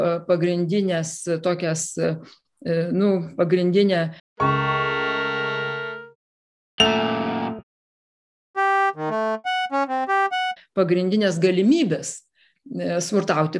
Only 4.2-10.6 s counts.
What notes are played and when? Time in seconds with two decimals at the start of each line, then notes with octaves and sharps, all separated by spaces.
4.40 C#2 A3 A#4 C#6
6.80 F#2 A#2 A3 F7
8.57 G4
8.96 D#3
9.09 A3
9.46 F#5
9.72 C#4
9.88 C4
10.09 G4
10.32 F#5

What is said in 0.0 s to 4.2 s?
pagrindinės tokias, nu, pagrindinė,